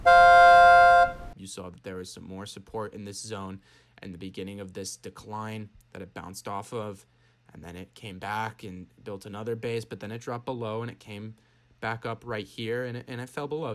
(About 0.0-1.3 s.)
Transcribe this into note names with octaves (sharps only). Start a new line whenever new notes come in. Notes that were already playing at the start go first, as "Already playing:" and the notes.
C5 F5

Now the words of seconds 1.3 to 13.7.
You saw that there was some more support in this zone and the beginning of this decline that it bounced off of. And then it came back and built another base, but then it dropped below and it came back up right here and it, and it fell below.